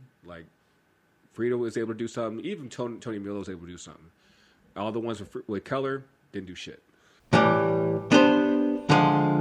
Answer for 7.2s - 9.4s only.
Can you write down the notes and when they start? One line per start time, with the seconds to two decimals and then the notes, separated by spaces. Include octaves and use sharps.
7.33 A2 E3 G3
8.12 B3 D4 G4 C5
8.90 D3 F3 G#3